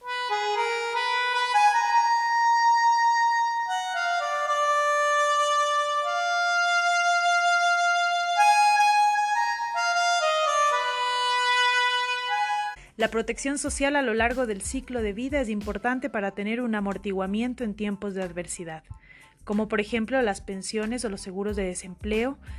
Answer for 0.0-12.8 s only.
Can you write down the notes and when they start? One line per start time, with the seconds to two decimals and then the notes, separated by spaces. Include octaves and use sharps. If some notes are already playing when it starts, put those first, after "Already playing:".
0.04 B4
0.30 G#4
0.56 A#4
0.95 B4
1.34 B4
1.54 G#5
1.74 A#5
1.93 A#5
3.69 F#5
3.95 F5
4.21 D5
4.48 D5
6.04 F5
8.38 G#5
8.78 G#5
9.17 G#5
9.36 A#5
9.76 F5
9.94 F5
10.21 D#5
10.47 D5
10.73 B4
12.30 G#5